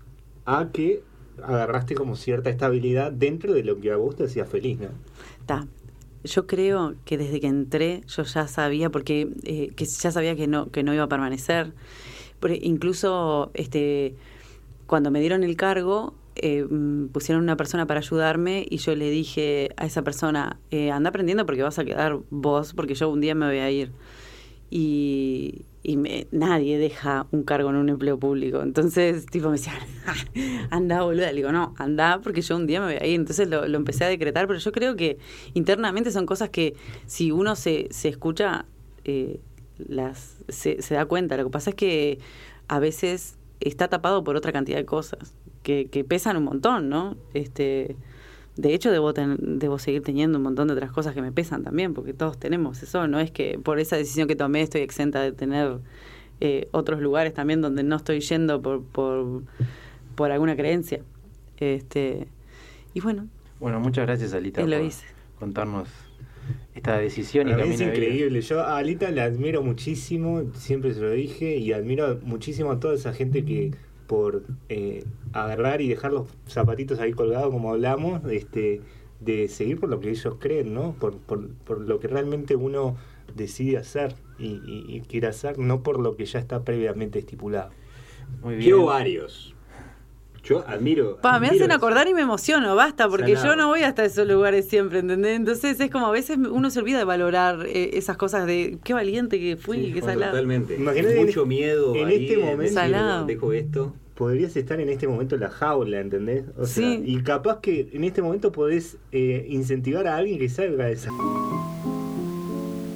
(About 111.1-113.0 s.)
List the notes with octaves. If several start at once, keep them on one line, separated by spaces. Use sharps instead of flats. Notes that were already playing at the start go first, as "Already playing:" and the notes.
Already playing: B2 C6
G#3 B3 D#4 C#6
C#6
E3 C6
G#3 C4
F3
A3 C#4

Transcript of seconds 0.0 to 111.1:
a que agarraste como cierta estabilidad dentro de lo que a vos te hacía feliz, ¿no? Ta. Yo creo que desde que entré yo ya sabía, porque eh, que ya sabía que no, que no iba a permanecer. Porque incluso este, cuando me dieron el cargo, eh, mm, pusieron una persona para ayudarme y yo le dije a esa persona, eh, anda aprendiendo porque vas a quedar vos, porque yo un día me voy a ir. Y, y me- nadie deja un cargo en un empleo público. Entonces, tipo, me decían, anda, boluda. Le digo, no, anda, porque yo un día me voy a ir. Entonces lo, lo empecé a decretar, pero yo creo que internamente son cosas que si uno se, se escucha, eh, las se, se da cuenta. Lo que pasa es que a veces está tapado por otra cantidad de cosas que, que pesan un montón, ¿no? Este, de hecho, debo, ten- debo seguir teniendo un montón de otras cosas que me pesan también, porque todos tenemos eso. No es que por esa decisión que tomé estoy exenta de tener eh, otros lugares también donde no estoy yendo por, por, por alguna creencia. Este, y bueno, Bueno, muchas gracias, Alita, lo por hice. contarnos esta decisión y mí es increíble. Yo a Alita la admiro muchísimo, siempre se lo dije, y admiro muchísimo a toda esa gente que por eh, agarrar y dejar los zapatitos ahí colgados, como hablamos, este, de seguir por lo que ellos creen, ¿no? Por, por, por lo que realmente uno decide hacer y, y- y quiere hacer, no por lo que ya está previamente estipulado. Muy bien. Llevo varios. Yo admiro. Pa, me hacen eso. acordar y me emociono, basta, porque yo no voy hasta esos lugares siempre, ¿entendés? Entonces es como a veces uno se olvida de valorar eh, esas cosas de qué valiente que fui, Sí, qué salado. Totalmente. Imagínate Mucho en- miedo. en ahí este momento- Salado. Dejo esto. Podrías estar en este momento en la jaula, ¿entendés? O sea, Sí. y capaz que en este momento podés eh, incentivar a alguien que salga de esa